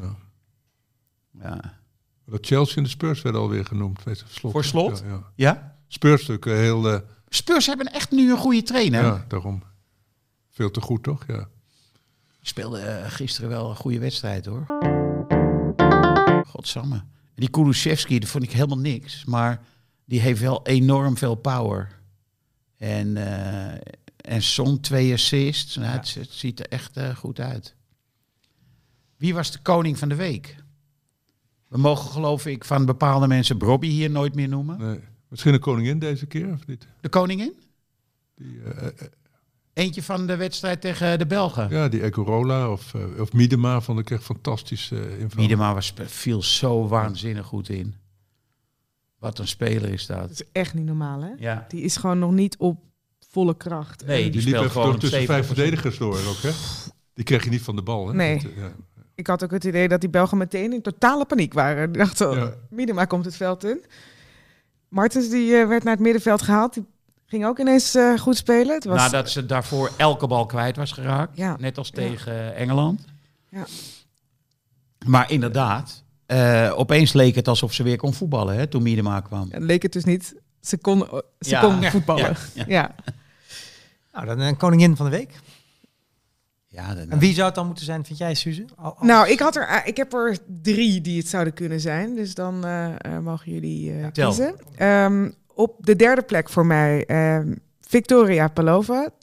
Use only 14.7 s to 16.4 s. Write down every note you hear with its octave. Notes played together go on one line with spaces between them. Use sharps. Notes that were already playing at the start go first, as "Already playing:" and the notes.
Already playing: D4
F2 D3 F3
D#2 D3 F3
D#2 D3 F3 F4
G4
F4
G4
D3 F3 F4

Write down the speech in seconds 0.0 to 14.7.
Ja. Ja. Dat Chelsea en de Spurs werden alweer genoemd. Weet je, slot. Voor slot? Ja, ja. ja? Spurs natuurlijk heel. eh, Spurs hebben echt nu een goede trainer. ja, daarom. Veel te goed, toch? Ja. Speelde eh, gisteren wel een goede wedstrijd, hoor.